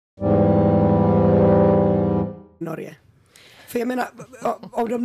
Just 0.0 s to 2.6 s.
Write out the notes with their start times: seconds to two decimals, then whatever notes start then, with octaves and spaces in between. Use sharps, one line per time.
0.20 E2 G#2 G3